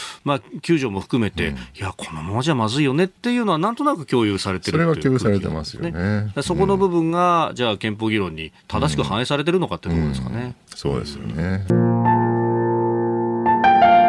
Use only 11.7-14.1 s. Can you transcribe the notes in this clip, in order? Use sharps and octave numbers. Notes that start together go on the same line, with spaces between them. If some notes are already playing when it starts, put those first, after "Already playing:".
Already playing: A#2 F3
A5
A5
G5
F5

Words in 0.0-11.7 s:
まあ、救助も含めて、うん、いや、このままじゃまずいよねっていうのは、なんとなく共有されてる、ね、それは共有されてますよね。そこの部分が、じゃあ、憲法議論に正しく反映されてるのかっていうところですかね。うんうん、そうですよね。